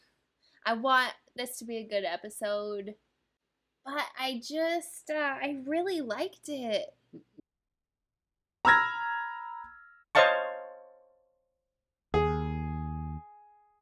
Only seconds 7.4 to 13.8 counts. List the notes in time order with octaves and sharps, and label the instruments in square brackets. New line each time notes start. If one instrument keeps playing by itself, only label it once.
[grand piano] A#5 B5 E6 F6 G#6 A#6
[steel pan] C5 C#5 D#5 F5 A5 C#6
[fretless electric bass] D#2 [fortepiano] G#4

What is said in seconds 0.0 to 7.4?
I want this to be a good episode, but I just, uh, I really liked it.